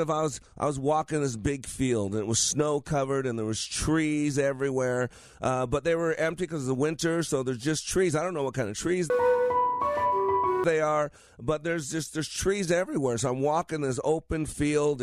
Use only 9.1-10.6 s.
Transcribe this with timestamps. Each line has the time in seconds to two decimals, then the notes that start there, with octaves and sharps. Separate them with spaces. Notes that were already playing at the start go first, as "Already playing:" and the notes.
Already playing: B4 B5 C#6
9.19 A#5
9.50 B5
9.81 D5 C#6
9.97 B5
10.13 G4
10.28 B5
10.44 F#4 C#6